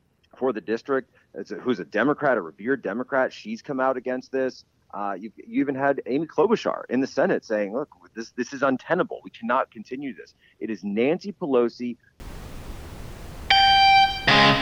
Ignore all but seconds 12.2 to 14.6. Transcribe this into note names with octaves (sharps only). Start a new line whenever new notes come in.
G5
C#3 G#3